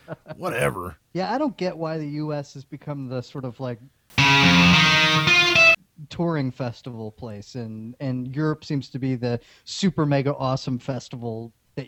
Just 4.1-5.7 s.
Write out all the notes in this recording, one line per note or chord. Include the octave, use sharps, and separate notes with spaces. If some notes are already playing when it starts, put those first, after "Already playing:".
C#3
F2
D#3
F4
E5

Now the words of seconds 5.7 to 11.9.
touring festival place, and and Europe seems to be the super mega awesome festival that